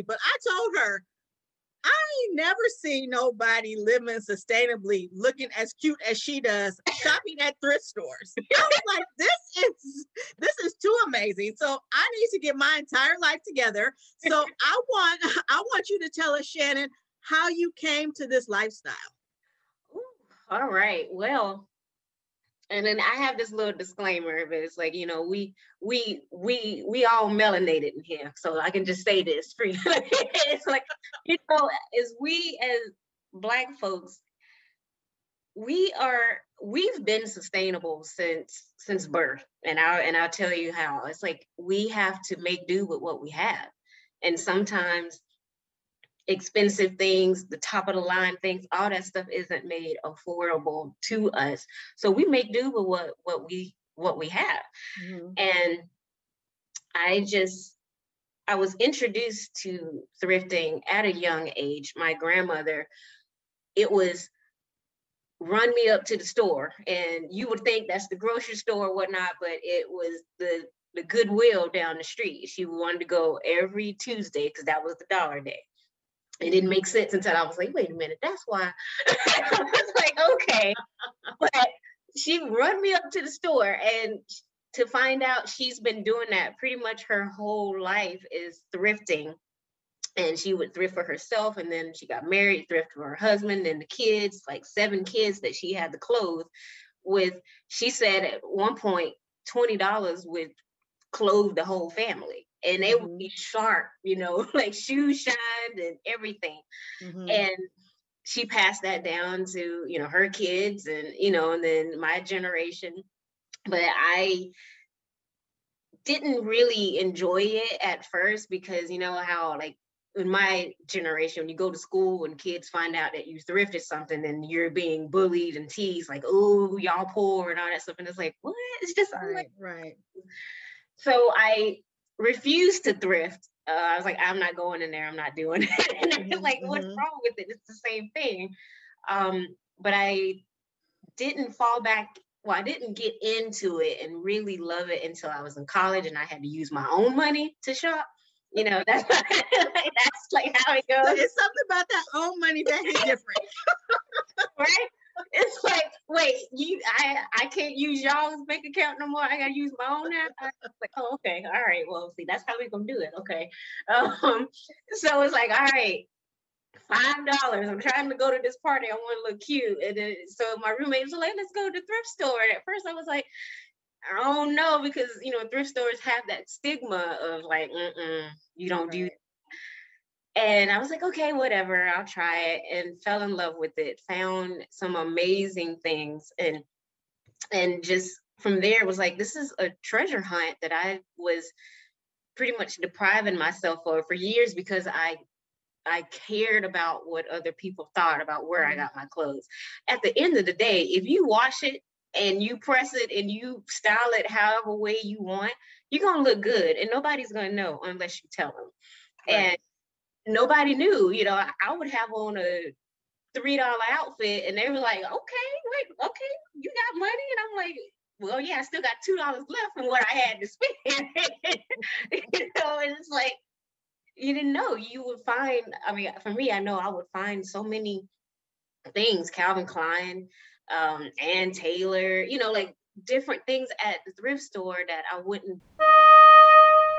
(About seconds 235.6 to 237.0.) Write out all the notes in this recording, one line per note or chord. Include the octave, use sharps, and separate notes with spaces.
D#5